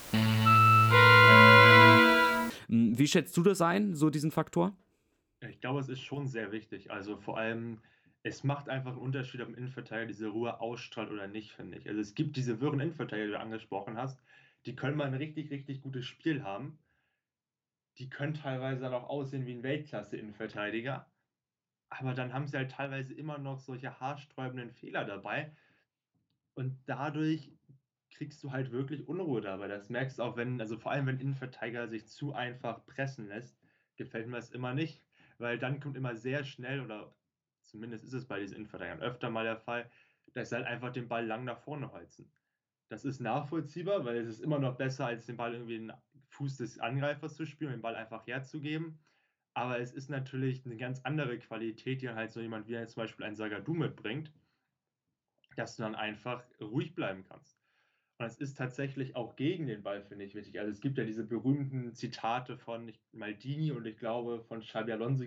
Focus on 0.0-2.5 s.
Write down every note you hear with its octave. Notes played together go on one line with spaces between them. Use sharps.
A2
E6
A#4 B4 C6 F6
A3 E4 C#5
A#3 E4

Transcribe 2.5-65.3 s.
Hm, wie schätzt du das ein, so diesen Faktor? Ich glaube, es ist schon sehr wichtig. Also vor allem es macht einfach einen Unterschied, ob ein Innenverteidiger diese Ruhe ausstrahlt oder nicht, finde ich. Also es gibt diese wirren Innenverteidiger, die du angesprochen hast, die können mal ein richtig, richtig gutes Spiel haben. Die können teilweise dann auch aussehen wie ein Weltklasse-Innenverteidiger. Aber dann haben sie halt teilweise immer noch solche haarsträubenden Fehler dabei. Und dadurch kriegst du halt wirklich Unruhe dabei. Das merkst du auch, wenn, also vor allem wenn Innenverteidiger sich zu einfach pressen lässt, gefällt mir das immer nicht, weil dann kommt immer sehr schnell oder zumindest ist es bei diesen Innenverteidigern öfter mal der Fall, dass sie halt einfach den Ball lang nach vorne holzen. Das ist nachvollziehbar, weil es ist immer noch besser, als den Ball irgendwie in den Fuß des Angreifers zu spielen, den Ball einfach herzugeben. Aber es ist natürlich eine ganz andere Qualität, die halt so jemand wie zum Beispiel ein Sagadu mitbringt, dass du dann einfach ruhig bleiben kannst. Und es ist tatsächlich auch gegen den Ball, finde ich, wichtig. Also es gibt ja diese berühmten Zitate von Maldini und ich glaube von Xabi Alonso